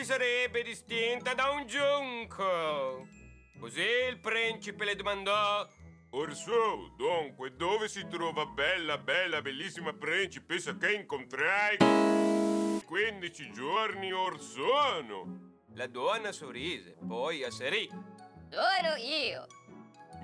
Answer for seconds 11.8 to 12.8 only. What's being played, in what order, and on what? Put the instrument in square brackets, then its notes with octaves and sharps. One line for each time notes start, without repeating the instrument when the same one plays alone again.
[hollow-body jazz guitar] G#3 A#3 C#4 E4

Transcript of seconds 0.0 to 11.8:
sarebbe distinta da un giunco. Così il principe le domandò Orsù, dunque, dove si trova bella, bella, bellissima principessa che incontrai